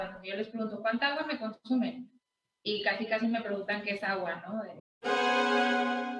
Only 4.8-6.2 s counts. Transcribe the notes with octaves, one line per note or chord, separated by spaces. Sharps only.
B3 C#4 G#4 C5 F#5 G#5